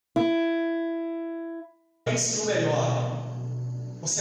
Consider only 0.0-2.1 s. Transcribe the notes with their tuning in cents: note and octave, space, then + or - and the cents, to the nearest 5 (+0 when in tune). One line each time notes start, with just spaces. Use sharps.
E4 +15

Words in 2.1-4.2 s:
pense no melhor. Você